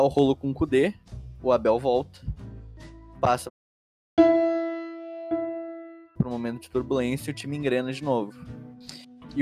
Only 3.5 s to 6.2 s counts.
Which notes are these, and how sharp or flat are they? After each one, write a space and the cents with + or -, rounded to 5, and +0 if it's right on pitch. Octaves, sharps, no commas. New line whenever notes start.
E4 +10
E4 +10